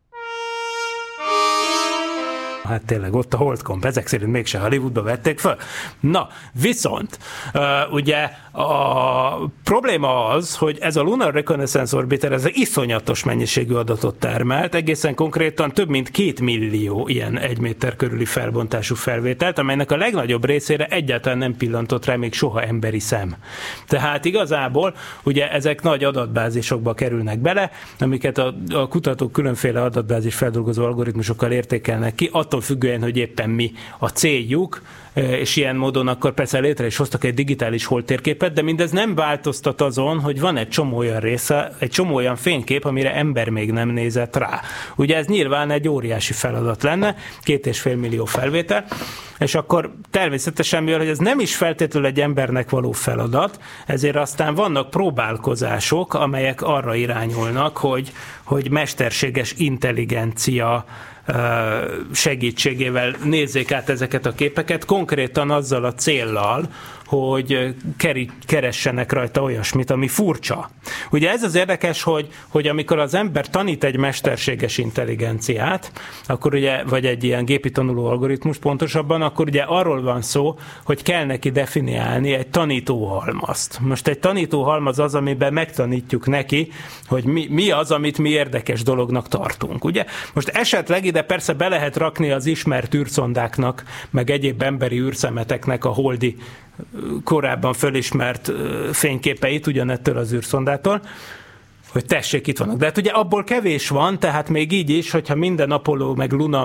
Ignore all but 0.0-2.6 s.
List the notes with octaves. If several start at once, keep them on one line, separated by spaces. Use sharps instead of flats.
A#4
D#4 G#4 D6
E4
C4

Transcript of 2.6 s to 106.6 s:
hát tényleg ott a Holdcomb, ezek szerint mégse Hollywoodba vették fel. Na, viszont ugye a probléma az, hogy ez a Lunar Reconnaissance Orbiter, ez iszonyatos mennyiségű adatot termelt, egészen konkrétan több mint két millió ilyen egy méter körüli felbontású felvételt, amelynek a legnagyobb részére egyáltalán nem pillantott rá még soha emberi szem. Tehát igazából ugye ezek nagy adatbázisokba kerülnek bele, amiket a, a kutatók különféle adatbázis feldolgozó algoritmusokkal értékelnek ki, attól függően, hogy éppen mi a céljuk, és ilyen módon akkor persze létre is hoztak egy digitális holtérképet, de mindez nem változtat azon, hogy van egy csomó olyan része, egy csomó olyan fénykép, amire ember még nem nézett rá. Ugye ez nyilván egy óriási feladat lenne, két és fél millió felvétel, és akkor természetesen, mivel hogy ez nem is feltétlenül egy embernek való feladat, ezért aztán vannak próbálkozások, amelyek arra irányulnak, hogy, hogy mesterséges intelligencia segítségével nézzék át ezeket a képeket, konkrétan azzal a céllal, hogy keressenek rajta olyasmit, ami furcsa. Ugye ez az érdekes, hogy, hogy amikor az ember tanít egy mesterséges intelligenciát, akkor ugye, vagy egy ilyen gépi tanuló algoritmus pontosabban, akkor ugye arról van szó, hogy kell neki definiálni egy tanítóhalmazt. Most egy tanítóhalmaz az, amiben megtanítjuk neki, hogy mi, mi az, amit mi érdekes dolognak tartunk. Ugye? Most esetleg ide persze be lehet rakni az ismert űrszondáknak, meg egyéb emberi űrszemeteknek a holdi korábban fölismert fényképeit ugyanettől az űrszondától, hogy tessék, itt vannak. De hát ugye abból kevés van, tehát még így is, hogyha minden Apollo, meg Luna,